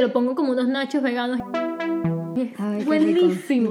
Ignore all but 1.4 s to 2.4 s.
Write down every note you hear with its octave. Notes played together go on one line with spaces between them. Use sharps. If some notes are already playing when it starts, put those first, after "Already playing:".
Already playing: G3 B3
E4
E4
E3